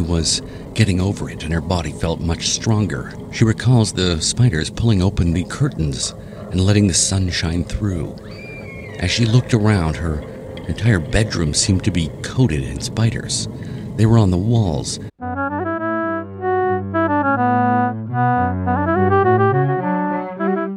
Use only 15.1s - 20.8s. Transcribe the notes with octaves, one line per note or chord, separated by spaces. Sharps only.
F#2 B3
C#4
G2 D4
F#4
E4
A2 E4
G2
F#4
G2
E4
D4
A2 C#4
B3
B2 B3
F#2
B3
D4
E4
G2 F#4
G4
A2 F#4
G4
C#3 F#4
F#4
F#3 D4
F#3
G3 E4
F#4
E4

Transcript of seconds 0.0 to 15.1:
was getting over it and her body felt much stronger. She recalls the spiders pulling open the curtains and letting the sun shine through. As she looked around, her entire bedroom seemed to be coated in spiders. They were on the walls,